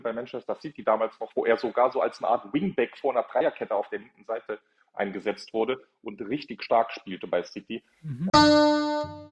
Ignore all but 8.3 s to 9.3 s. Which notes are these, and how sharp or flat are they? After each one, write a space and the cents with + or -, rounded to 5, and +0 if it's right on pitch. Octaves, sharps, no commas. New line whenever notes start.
D4 +30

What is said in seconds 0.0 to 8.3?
bei Manchester City damals noch, wo er sogar so als eine Art Wingback vor einer Dreierkette auf der linken Seite eingesetzt wurde und richtig stark spielte bei City. Mhm.